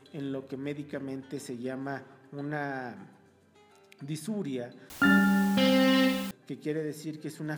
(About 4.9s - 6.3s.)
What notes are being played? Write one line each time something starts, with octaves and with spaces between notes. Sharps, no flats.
G3 C#4 F6 A6
C4